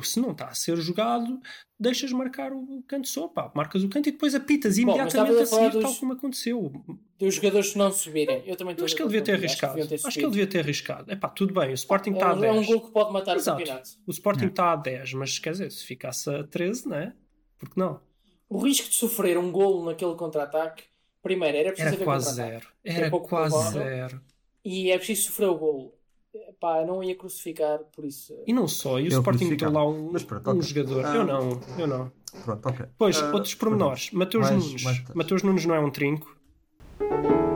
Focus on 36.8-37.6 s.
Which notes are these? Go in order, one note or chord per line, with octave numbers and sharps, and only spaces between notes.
G#4
D3 F#4 A4
A4
E2 E4 G#4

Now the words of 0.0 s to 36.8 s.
Se não está a ser jogado, deixas marcar o canto só, pá, marcas o canto e depois apitas imediatamente Bom, a seguir, dos, tal como aconteceu. Dos jogadores não subirem. Eu também acho que ele devia ter arriscado. Acho que, acho que ele devia ter arriscado. É pá, tudo bem, o Sporting está é, a 10. É um gol que pode matar Exato. o campeonato. O Sporting está a 10, mas quer dizer, se ficasse a 13, não é? Porque não? O risco de sofrer um golo naquele contra-ataque, primeiro, era preciso era quase zero. Era quase provável, zero. E é preciso sofrer o golo. Pá, não ia crucificar por isso. E não só, e o Sporting meteu lá um, pronto, um okay. jogador. Ah, eu não, eu não. Pronto, ok. Pois, uh, outros pormenores. Mateus Nunes. Mais Mateus Nunes não é um trinco.